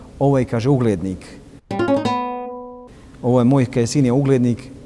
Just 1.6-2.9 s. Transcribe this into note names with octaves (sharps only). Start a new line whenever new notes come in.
G3
F4
C#4
D#4
B3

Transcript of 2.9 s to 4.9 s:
Ovo je moj kaže sin je uglednik.